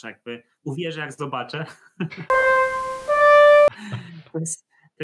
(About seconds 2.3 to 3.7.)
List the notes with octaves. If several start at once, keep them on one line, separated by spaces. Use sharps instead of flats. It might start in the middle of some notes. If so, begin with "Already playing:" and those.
Already playing: C5
D5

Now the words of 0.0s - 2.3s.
jakby uwierzę, jak zobaczę.